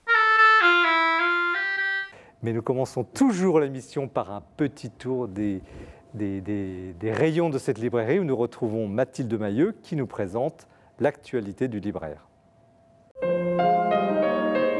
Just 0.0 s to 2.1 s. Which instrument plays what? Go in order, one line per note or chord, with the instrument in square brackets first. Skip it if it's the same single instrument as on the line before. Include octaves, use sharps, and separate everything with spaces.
[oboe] A#4
A4
A4
F4
E4
F4
G4
G4